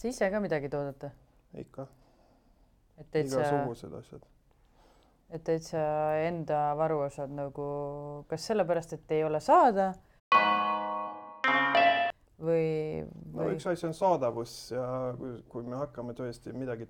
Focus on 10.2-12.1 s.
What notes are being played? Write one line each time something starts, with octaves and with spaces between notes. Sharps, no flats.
G#2 B4 C#6
C#3 C4
D5 E5 F5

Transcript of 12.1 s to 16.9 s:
või, no või üks asi on saadavus ja kui, kui me hakkame tõesti midagi